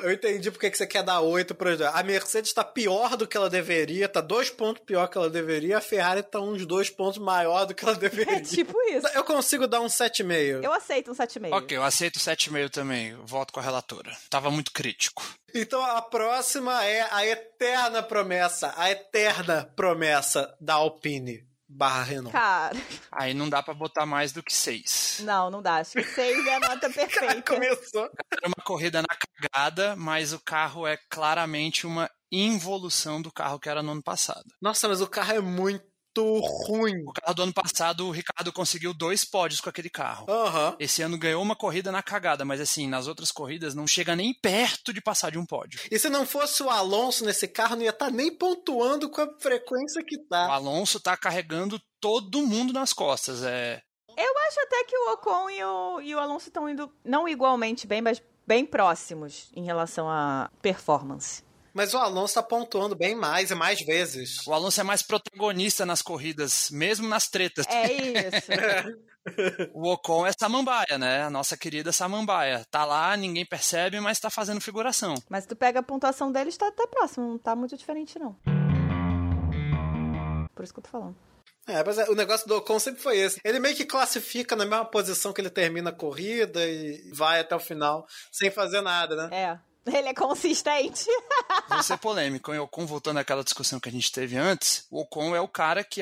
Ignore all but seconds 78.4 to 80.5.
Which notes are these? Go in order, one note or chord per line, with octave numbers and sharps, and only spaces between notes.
D3 F#3
F2
F3
F2
F2
D#2
D3
D#2
D#2
D#2